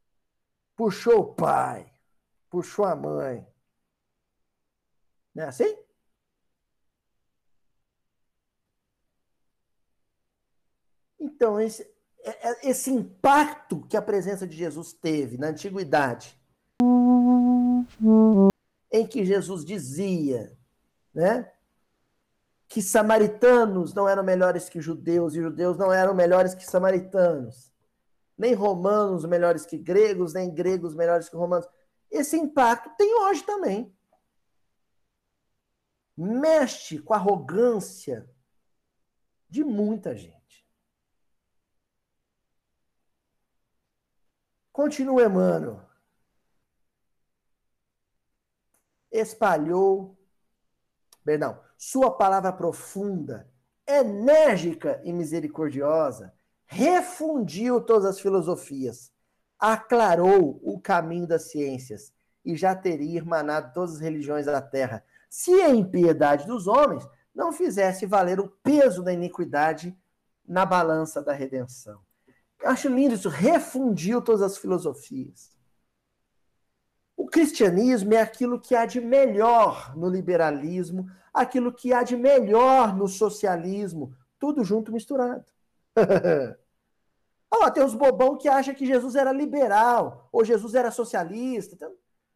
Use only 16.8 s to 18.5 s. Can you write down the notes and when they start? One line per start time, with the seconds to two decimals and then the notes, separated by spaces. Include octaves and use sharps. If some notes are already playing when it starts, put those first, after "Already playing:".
Already playing: B3
18.01 A3
18.34 G3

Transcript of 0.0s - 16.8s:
Puxou o pai, puxou a mãe. Não é assim? Então, esse, é, é, esse impacto que a presença de Jesus teve na antiguidade,